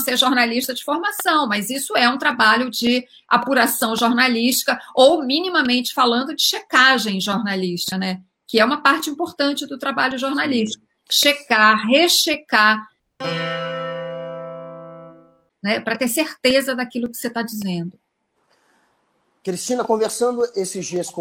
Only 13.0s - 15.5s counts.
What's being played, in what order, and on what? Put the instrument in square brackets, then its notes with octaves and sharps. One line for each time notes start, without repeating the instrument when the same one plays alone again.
[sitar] E3 C4